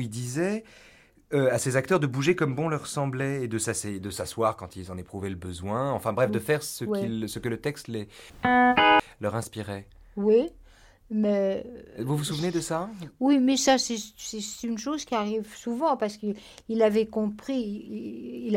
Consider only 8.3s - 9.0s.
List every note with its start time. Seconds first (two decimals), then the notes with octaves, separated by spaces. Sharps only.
8.45 B3
8.77 D#4 G#4 B4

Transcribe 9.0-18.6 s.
leur inspirait. Oui, mais... Vous vous souvenez de ça? Oui, mais ça, c'est une chose qui arrive souvent parce qu'il avait compris, il, il,